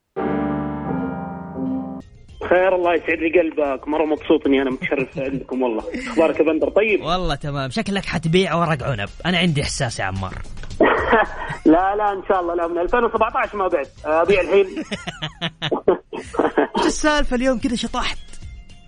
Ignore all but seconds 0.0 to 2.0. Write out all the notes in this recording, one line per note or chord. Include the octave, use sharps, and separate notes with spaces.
D2 D3 G3 A#3 G4
F2 C3 G3 C4 A#4
F2 C3 G3 C4